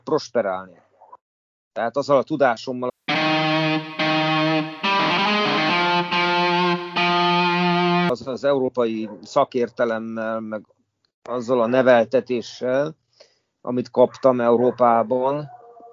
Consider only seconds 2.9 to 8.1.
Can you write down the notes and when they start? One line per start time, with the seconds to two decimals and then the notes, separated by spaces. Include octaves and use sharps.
3.09 D3
3.15 D#3
3.99 D#3
4.84 G3
4.99 D#3
5.09 F3
5.18 G3
5.27 G#3
5.45 D3
5.57 D#3
5.69 F3
6.12 F3
6.97 F3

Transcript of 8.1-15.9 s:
az, az európai szakértelemmel, meg azzal a neveltetéssel, amit kaptam Európában,